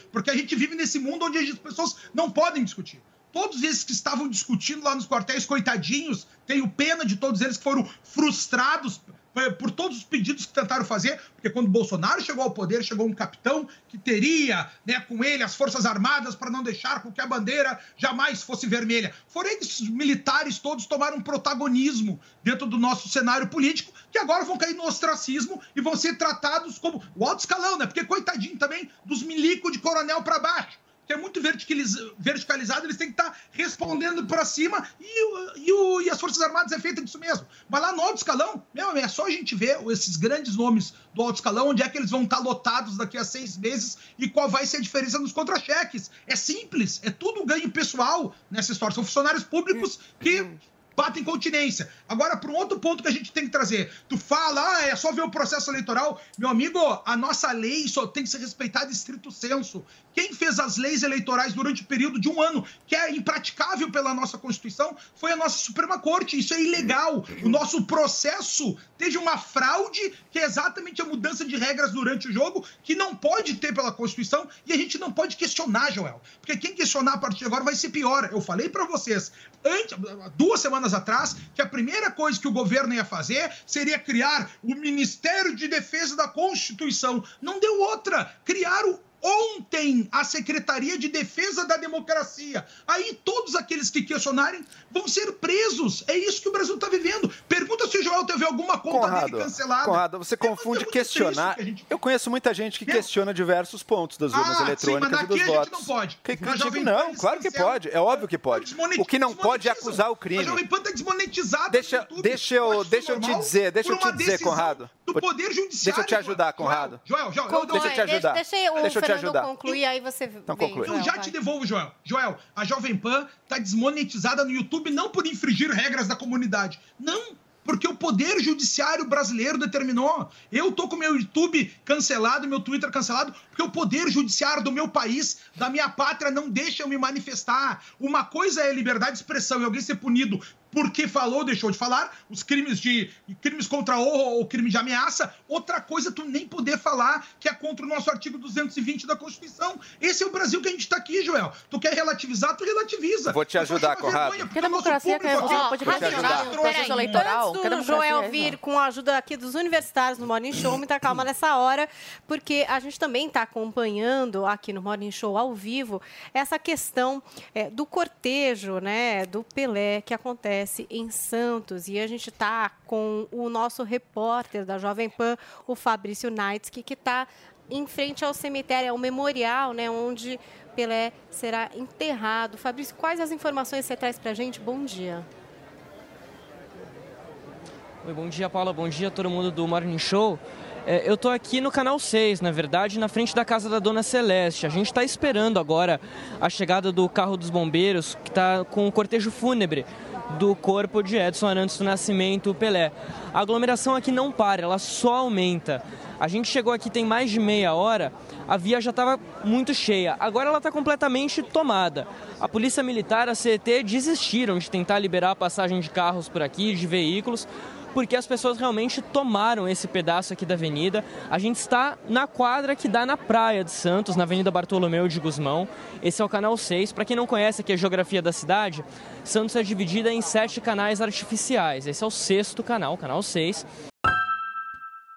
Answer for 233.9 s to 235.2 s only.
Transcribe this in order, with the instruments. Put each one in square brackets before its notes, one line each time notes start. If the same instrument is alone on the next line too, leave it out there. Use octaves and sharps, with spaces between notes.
[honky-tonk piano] E6 G6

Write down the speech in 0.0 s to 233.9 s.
Porque a gente vive nesse mundo onde as pessoas não podem discutir. Todos esses que estavam discutindo lá nos quartéis, coitadinhos, tenho pena de todos eles que foram frustrados por todos os pedidos que tentaram fazer, porque quando Bolsonaro chegou ao poder, chegou um capitão que teria né, com ele as Forças Armadas para não deixar com que a bandeira jamais fosse vermelha. Foram esses militares todos tomaram protagonismo dentro do nosso cenário político, que agora vão cair no ostracismo e vão ser tratados como o alto escalão, né? Porque coitadinho também dos milico de coronel para baixo que é muito verticaliz- verticalizado, eles têm que estar respondendo para cima e, e, o- e as Forças Armadas é feita disso mesmo. Mas lá no alto escalão, meu, é só a gente ver esses grandes nomes do alto escalão, onde é que eles vão estar lotados daqui a seis meses e qual vai ser a diferença nos contra-cheques. É simples, é tudo ganho pessoal nessa história. São funcionários públicos que batem continência. Agora, para um outro ponto que a gente tem que trazer. Tu fala, ah, é só ver o processo eleitoral. Meu amigo, a nossa lei só tem que ser respeitada estrito senso. Quem fez as leis eleitorais durante o período de um ano, que é impraticável pela nossa Constituição, foi a nossa Suprema Corte. Isso é ilegal. O nosso processo teve uma fraude, que é exatamente a mudança de regras durante o jogo, que não pode ter pela Constituição, e a gente não pode questionar, Joel. Porque quem questionar a partir de agora vai ser pior. Eu falei para vocês, antes, duas semanas atrás, que a primeira coisa que o governo ia fazer seria criar o Ministério de Defesa da Constituição. Não deu outra. Criaram ontem a Secretaria de Defesa da Democracia. Aí todos aqueles que questionarem vão ser presos. É isso que o Brasil está vivendo. Pergunta se o Joel teve alguma conta dele Conrado, cancelada. Conrado, você confunde questionar. Eu conheço muita gente que questiona diversos pontos das urnas Ah, sim, eletrônicas mas e dos daqui a gente votos. não pode. Que Pan não, eles claro que pode. É óbvio que pode. O que não pode é acusar o A crime. Jovem Pan está desmonetizada. Deixa, YouTube. deixa eu, deixa eu te dizer, deixa eu te dizer, Conrado. Do Poder Judiciário. Deixa eu te ajudar, Conrado. Joel, Joel, eu- deixa eu te ajudar. Deixa eu te ajudar. concluir, aí você Então vem, conclui. Eu já vai. te devolvo, Joel. Joel, a Jovem Pan tá desmonetizada no YouTube não por infringir regras da comunidade. Não, porque o Poder Judiciário brasileiro determinou. Eu tô com meu YouTube cancelado, meu Twitter cancelado, porque o Poder Judiciário do meu país, da minha pátria, não deixa eu me manifestar. Uma coisa é liberdade de expressão e alguém ser punido porque falou, deixou de falar, os crimes de crimes contra a honra ou crime de ameaça. Outra coisa é tu nem poder falar que é contra o nosso artigo 220 da Constituição. Esse é o Brasil que a gente tá aqui, Joel. Tu quer relativizar, tu relativiza. Vou te ajudar, Conrado. Porque nosso democracia público que aqui- pode ajudar. o processo eleitoral. Antes que do Joel é vir com a ajuda aqui dos universitários no Morning Show, muita calma nessa hora, porque a gente também está acompanhando aqui no Morning Show ao vivo essa questão é, do cortejo, né, do Pelé que acontece em Santos e a gente está com o nosso repórter da Jovem Pan, o Fabrício Naitsky, que está em frente ao cemitério, é o memorial, né, onde Pelé será enterrado. Fabrício, quais as informações você traz para a gente? Bom dia. Oi, bom dia, Paula. Bom dia todo mundo do Morning Show. É, eu tô aqui no canal 6, na verdade, na frente da casa da Dona Celeste. A gente está esperando agora a chegada do carro dos bombeiros, que está com o cortejo fúnebre do corpo de Edson Arantes do Nascimento Pelé. A aglomeração aqui não para, ela só aumenta. A gente chegou aqui tem mais de meia hora, a via já estava muito cheia. Agora ela está completamente tomada. A Polícia Militar, a CET, desistiram de tentar liberar a passagem de carros por aqui, de veículos, porque as pessoas realmente tomaram esse pedaço aqui da avenida. A gente está na quadra que dá na Praia de Santos, na Avenida Bartolomeu de Guzmão. Esse é o canal 6. Para quem não conhece aqui a geografia da cidade, Santos é dividida em sete canais artificiais. Esse é o sexto canal, canal 6.